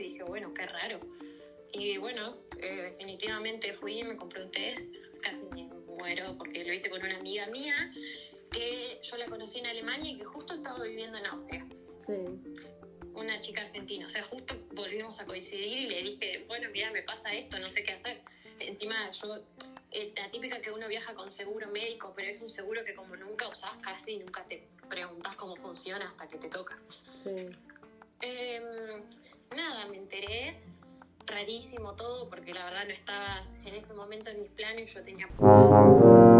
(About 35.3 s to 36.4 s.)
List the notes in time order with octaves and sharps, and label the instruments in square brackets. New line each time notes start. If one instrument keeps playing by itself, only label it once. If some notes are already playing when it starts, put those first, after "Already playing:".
[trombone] G#2 [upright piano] C3
[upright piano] C3
[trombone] G#2 [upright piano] C#3
[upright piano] C3 D#3
[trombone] A#2 [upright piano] F#3 A#3